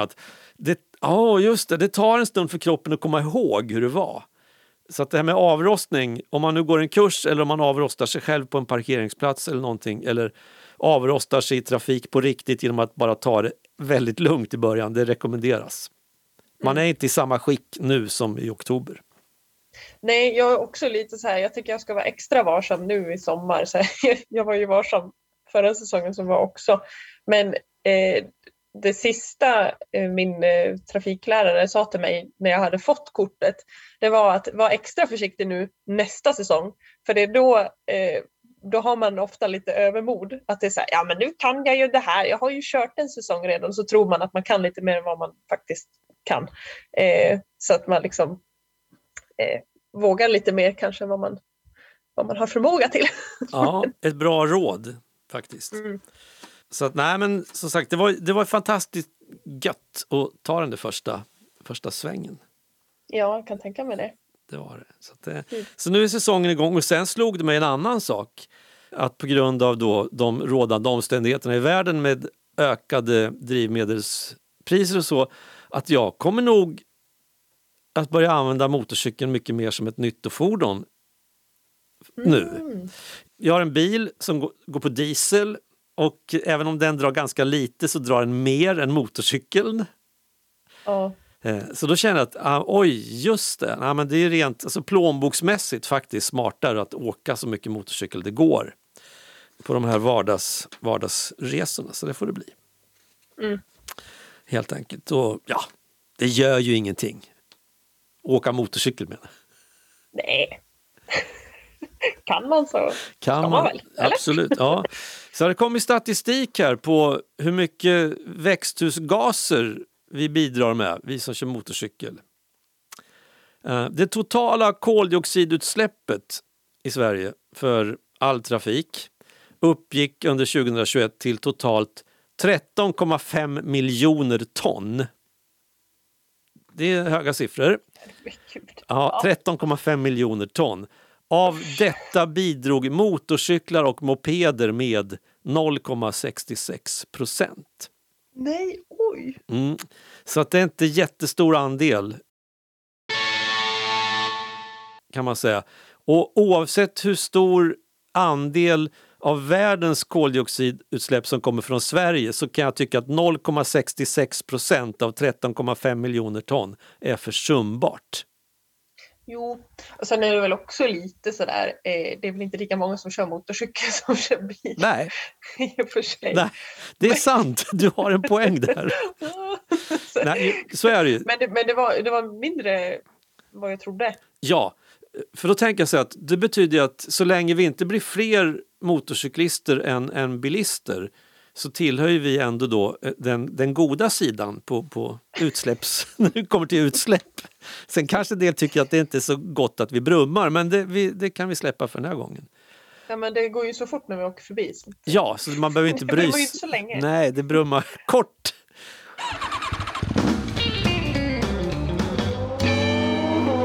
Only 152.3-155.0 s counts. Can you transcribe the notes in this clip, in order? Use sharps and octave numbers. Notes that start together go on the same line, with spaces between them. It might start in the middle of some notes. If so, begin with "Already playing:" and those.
A4 C#5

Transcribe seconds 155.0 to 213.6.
kan man säga. Och oavsett hur stor andel av världens koldioxidutsläpp som kommer från Sverige så kan jag tycka att 0,66 procent av 13,5 miljoner ton är försumbart. Jo, och sen är det väl också lite sådär, eh, det är väl inte lika många som kör motorcykel som kör bil. Nej, I och för sig. nej det är sant. Du har en poäng där. så, Nej, så är det ju. men det, men det, var, det var mindre vad jag trodde. Ja, för då tänker jag så att det betyder att så länge vi inte blir fler motorcyklister än, än bilister så tillhör ju vi ändå då eh, den, den goda sidan på, på utsläpps... när det kommer till utsläpp. Sen kanske en del tycker att det inte är så gott att vi brummar men det, vi, det kan vi släppa för den här gången. Ja, men det går ju så fort när vi åker förbi. Så. Ja, så man behöver inte Det bry sig. inte så länge. Nej, det brummar kort.